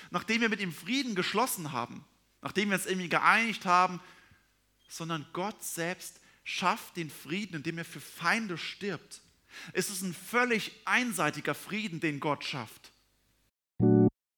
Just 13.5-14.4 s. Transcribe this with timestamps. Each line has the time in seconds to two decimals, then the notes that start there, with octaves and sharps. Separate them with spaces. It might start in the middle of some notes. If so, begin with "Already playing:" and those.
13.80 A#2 F#3 A3 D4 F#4